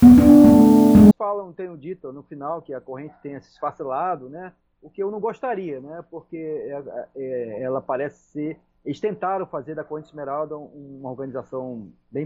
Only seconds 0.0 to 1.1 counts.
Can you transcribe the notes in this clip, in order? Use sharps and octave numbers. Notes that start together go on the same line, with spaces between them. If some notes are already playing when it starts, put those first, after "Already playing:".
B3
D4
A3
G#3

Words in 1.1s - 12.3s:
falam, tenham dito no final que a corrente tenha se esfacelado, né? O que eu não gostaria, né? Porque é, é, ela parece ser. Eles tentaram fazer da corrente esmeralda uma organização bem